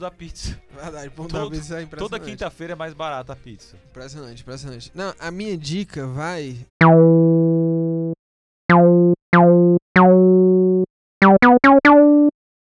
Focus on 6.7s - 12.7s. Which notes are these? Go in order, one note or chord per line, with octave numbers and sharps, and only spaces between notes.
E3
F3
F3
F#3
G3
B3
C#4
D4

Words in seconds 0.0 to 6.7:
da pizza. Verdade, ponto Todo- da pizza é impressionante. Toda quinta-feira é mais barata a pizza. Impressionante, impressionante. Não, a minha dica vai.